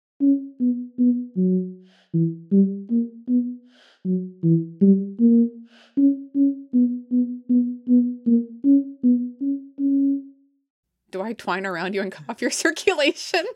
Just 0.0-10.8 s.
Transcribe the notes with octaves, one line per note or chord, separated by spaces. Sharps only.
C#4
B3
B3
F#3
E3
G3
A#3
B3
F#3
E3
G3
A#3
C#4
C#4
B3
B3
B3
B3
A#3
C#4
B3
C#4
C#4